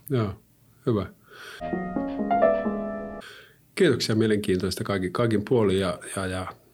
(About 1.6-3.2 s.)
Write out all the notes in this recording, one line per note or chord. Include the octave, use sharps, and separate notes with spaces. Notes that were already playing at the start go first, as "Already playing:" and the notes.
Already playing: E2 D#5 F5
F#3
C#4
G#3
F5
B3 D5 E5
G#3